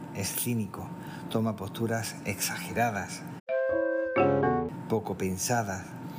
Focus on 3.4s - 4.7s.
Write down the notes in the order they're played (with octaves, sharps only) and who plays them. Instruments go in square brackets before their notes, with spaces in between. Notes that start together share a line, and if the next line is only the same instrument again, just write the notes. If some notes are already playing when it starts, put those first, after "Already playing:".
[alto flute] C5 [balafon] E5
[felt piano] E4 C#5
[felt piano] G2 C#3 G#3 [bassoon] C#4 [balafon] F4 G4 F#5
[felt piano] E2 A4 [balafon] B3 [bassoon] F#4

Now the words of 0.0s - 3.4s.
es cínico, toma posturas exageradas,